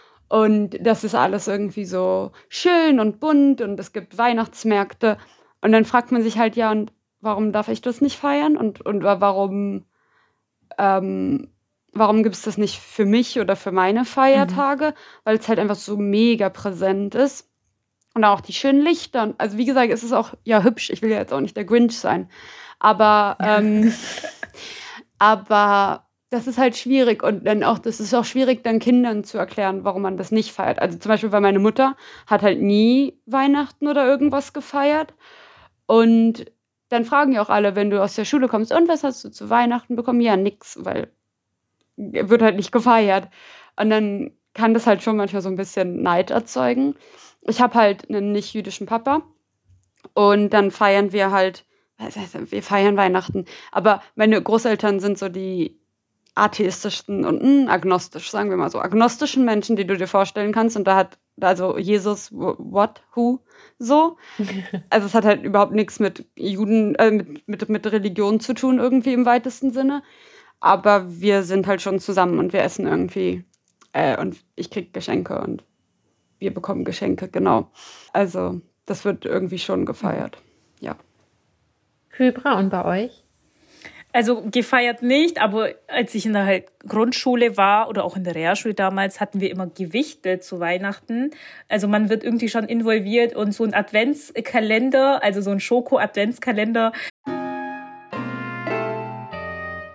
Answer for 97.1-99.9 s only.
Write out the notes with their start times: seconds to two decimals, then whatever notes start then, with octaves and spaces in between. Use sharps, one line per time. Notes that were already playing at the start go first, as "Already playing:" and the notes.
97.26 C3 F3 D#4 G#5
98.13 B2 G#3 A#3 C4 F4 C5
98.67 E4 G4 A4 E5
99.33 F2 F#4 D5 D#5